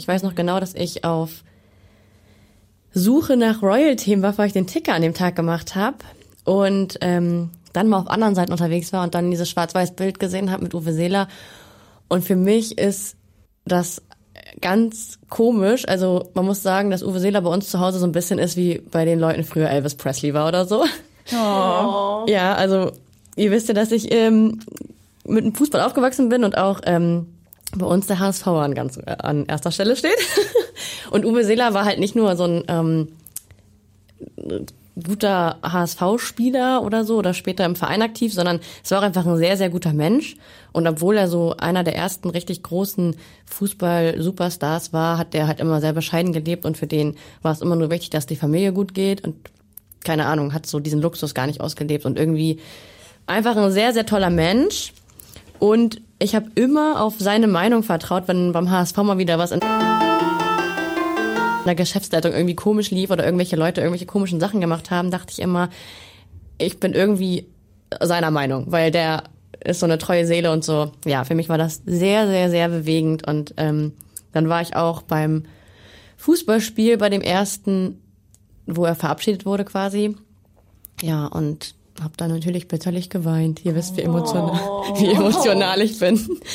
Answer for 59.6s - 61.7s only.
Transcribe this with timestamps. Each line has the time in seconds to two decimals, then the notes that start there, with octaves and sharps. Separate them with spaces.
59.61 A3 A4
59.80 F3 A4
60.00 E4 A4
60.19 F3 A#4
60.39 F3 A4
60.58 F3 G4
60.77 E4 G4
60.96 E4 F4
61.17 A3 G4
61.36 F3 A#4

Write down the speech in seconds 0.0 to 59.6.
Ich weiß noch genau, dass ich auf Suche nach Royal-Themen war, weil ich den Ticker an dem Tag gemacht habe und ähm, dann mal auf anderen Seiten unterwegs war und dann dieses schwarz-weiß Bild gesehen habe mit Uwe Seeler. Und für mich ist das ganz komisch. Also man muss sagen, dass Uwe Seeler bei uns zu Hause so ein bisschen ist wie bei den Leuten früher Elvis Presley war oder so. Ja, also ihr wisst ja, dass ich ähm, mit dem Fußball aufgewachsen bin und auch ähm, bei uns der HSV an ganz äh, an erster Stelle steht. und Uwe Seeler war halt nicht nur so ein ähm, guter HSV-Spieler oder so oder später im Verein aktiv, sondern es war auch einfach ein sehr, sehr guter Mensch. Und obwohl er so einer der ersten richtig großen Fußball-Superstars war, hat der halt immer sehr bescheiden gelebt und für den war es immer nur wichtig, dass die Familie gut geht und keine Ahnung, hat so diesen Luxus gar nicht ausgelebt und irgendwie einfach ein sehr, sehr toller Mensch. Und ich habe immer auf seine Meinung vertraut, wenn beim HSV mal wieder was in